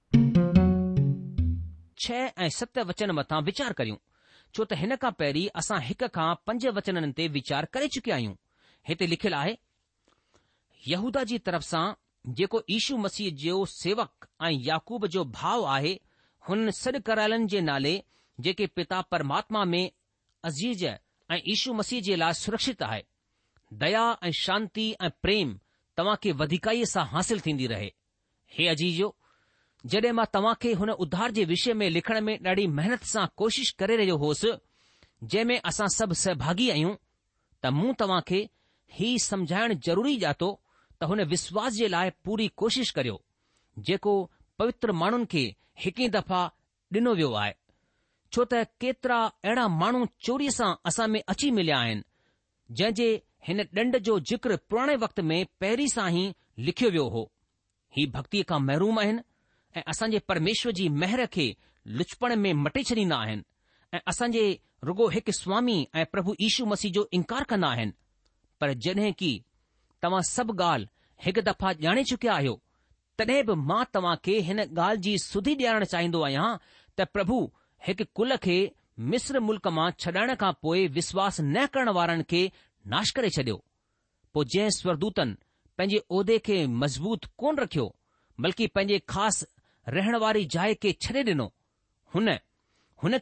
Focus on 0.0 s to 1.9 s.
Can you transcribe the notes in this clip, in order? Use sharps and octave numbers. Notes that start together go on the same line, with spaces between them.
C#3 A#3
F3
E2 F#3
C#3
E2